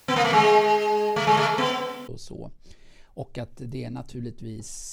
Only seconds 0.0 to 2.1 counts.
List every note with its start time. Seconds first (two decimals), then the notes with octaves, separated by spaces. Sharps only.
0.08 B3
0.16 A#3
0.24 A3
0.33 G#3
1.16 A3
1.27 G#3
1.37 A3
1.58 B3